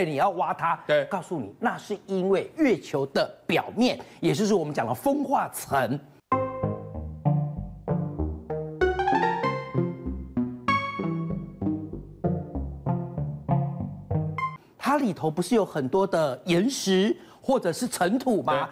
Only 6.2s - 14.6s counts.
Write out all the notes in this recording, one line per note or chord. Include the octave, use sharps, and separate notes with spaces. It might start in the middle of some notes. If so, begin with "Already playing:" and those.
G#1 C4 C5
G#2 D#3
D#2
D3 F3
G1
G2 D3 F3
D#2
D#3
C#2 F#4 F#5
G5
G#5
C#3 F3 A5
A#4 A#5
C#2 C5 C6
C3 F3
C2
B2
G#1 C#5 C#6
G2 E3
G1
G2 D#3
G1
F#2 D3 F3
C#2
C3 F3
D2
C#3 F3
G1
G2 D#3
C6